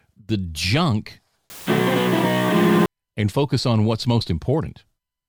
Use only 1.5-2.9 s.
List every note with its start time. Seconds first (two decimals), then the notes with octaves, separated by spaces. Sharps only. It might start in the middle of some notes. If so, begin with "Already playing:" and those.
1.68 B2 F#3 A3
1.87 C4
1.96 B3
2.12 E4
2.24 D#4
2.50 A2 F3 G#3